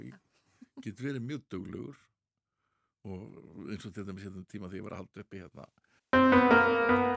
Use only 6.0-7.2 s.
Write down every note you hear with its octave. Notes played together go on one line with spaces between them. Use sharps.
C4
B3
A#3
B3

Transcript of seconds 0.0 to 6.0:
ég get verið mjög duglegur og eins og til dæmis hérna tíma því ég var að halda uppi hérna